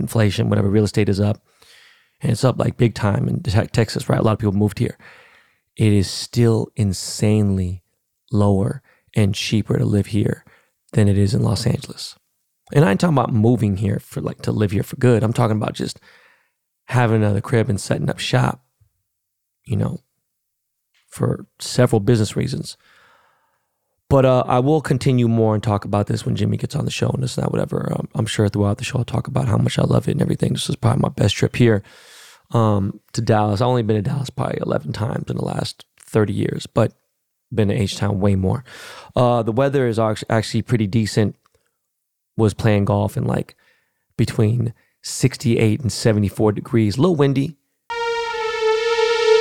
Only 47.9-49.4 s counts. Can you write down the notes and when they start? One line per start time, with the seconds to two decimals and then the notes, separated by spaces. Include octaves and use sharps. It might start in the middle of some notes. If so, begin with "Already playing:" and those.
Already playing: A#4
48.20 A4
48.72 A#4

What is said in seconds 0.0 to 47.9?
Inflation, whatever, real estate is up. And it's up like big time in Texas, right? A lot of people moved here. It is still insanely lower and cheaper to live here than it is in Los Angeles. And I ain't talking about moving here for like to live here for good. I'm talking about just having another crib and setting up shop, you know, for several business reasons. But uh, I will continue more and talk about this when Jimmy gets on the show and this and that, whatever. Um, I'm sure throughout the show I'll talk about how much I love it and everything. This is probably my best trip here um, to Dallas. I've only been to Dallas probably 11 times in the last 30 years, but been to H Town way more. Uh, the weather is actually pretty decent. Was playing golf in like between 68 and 74 degrees, a little windy,